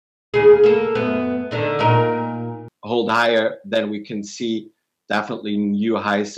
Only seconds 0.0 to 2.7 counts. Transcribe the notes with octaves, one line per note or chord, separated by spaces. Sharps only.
D#2 C#3 G#4
A#3 A4
F#2 B3
D3 D#3 D4
A#2 D#4 A#4